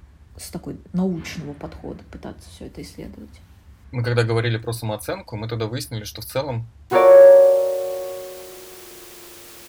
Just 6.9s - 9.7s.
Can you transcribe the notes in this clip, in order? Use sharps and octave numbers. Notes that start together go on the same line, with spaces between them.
F4 F#4 A4 A#4 C#5 D5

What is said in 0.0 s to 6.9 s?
с такой научного подхода пытаться все это исследовать. Мы когда говорили про самооценку, мы тогда выяснили, что в целом